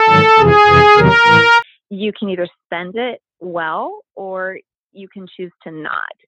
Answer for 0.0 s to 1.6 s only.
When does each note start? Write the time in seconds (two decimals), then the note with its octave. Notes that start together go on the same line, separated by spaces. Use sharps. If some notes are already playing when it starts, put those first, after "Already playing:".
Already playing: A4
0.09 G#2 D#3 F#3
0.38 F2 C3 E3 G#4
0.67 F2 C3 E3
0.97 E2 C3 D#3 F#3 A#4
1.26 A2 E3